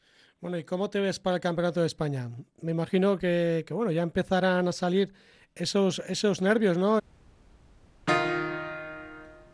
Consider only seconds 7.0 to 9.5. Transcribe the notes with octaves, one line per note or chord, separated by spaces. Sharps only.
D#3 D#4 F4